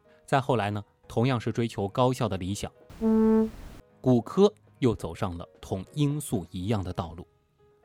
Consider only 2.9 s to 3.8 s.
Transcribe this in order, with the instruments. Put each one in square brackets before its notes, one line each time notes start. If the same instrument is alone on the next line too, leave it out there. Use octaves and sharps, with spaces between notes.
[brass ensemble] A3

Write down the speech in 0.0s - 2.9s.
再后来呢，同样是追求高效的理想，